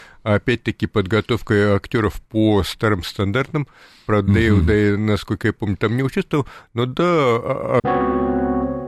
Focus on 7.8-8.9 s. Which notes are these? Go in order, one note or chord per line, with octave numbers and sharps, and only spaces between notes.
C#2 B3 C4 F#4 C#5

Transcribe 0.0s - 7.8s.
опять-таки, подготовкой актеров по старым стандартам. Правда, mm-hmm. Дэйв, насколько я помню, там не участвовал. Но да, а,